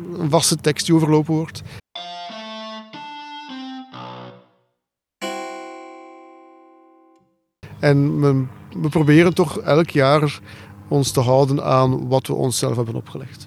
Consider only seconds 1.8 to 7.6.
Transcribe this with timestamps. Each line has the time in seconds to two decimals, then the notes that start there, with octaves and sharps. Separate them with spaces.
1.96 C5 F5
2.30 A3 E5
2.94 D4
3.50 C4
3.93 B1
5.22 C4 E4 F#4